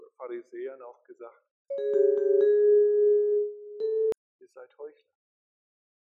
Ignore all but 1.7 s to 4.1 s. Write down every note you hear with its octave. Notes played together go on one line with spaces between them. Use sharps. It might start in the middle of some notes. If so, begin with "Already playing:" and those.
Already playing: C#5
G#4
G4
G4
G#4
A4